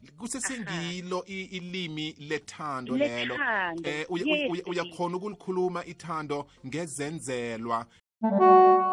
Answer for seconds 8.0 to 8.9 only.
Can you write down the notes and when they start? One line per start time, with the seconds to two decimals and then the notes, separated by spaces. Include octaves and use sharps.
8.23 A3
8.31 G3
8.39 F#4